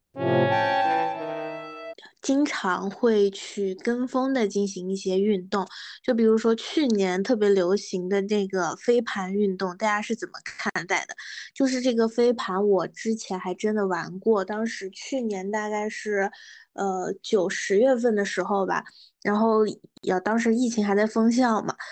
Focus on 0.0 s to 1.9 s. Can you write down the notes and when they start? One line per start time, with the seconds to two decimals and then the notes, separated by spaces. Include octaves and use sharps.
0.17 A2 C3 F3 C#4
0.51 G5 A5
0.85 E3
1.16 D#3 E5